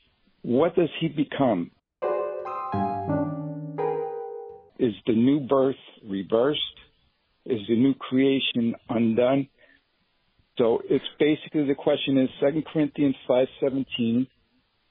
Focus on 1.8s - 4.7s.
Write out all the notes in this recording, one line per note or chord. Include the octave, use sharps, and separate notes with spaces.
F#4 G#4 B4 C5 D5
G5 C6 D#6 E6
G2 G4 F5 G#5
D#3 C#4 D4
G#4 A#4 B4 G5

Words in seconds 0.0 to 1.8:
what does he become?